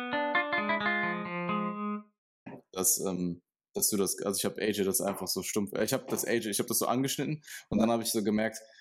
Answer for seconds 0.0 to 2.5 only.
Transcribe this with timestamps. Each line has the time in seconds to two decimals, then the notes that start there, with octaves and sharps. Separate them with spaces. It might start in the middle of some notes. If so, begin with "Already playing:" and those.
Already playing: B3
0.13 D4
0.35 D4 F4
0.53 F4
0.58 G#3
0.69 E4
0.80 G#3
0.86 F4
1.03 F3
1.25 F3
1.49 G#3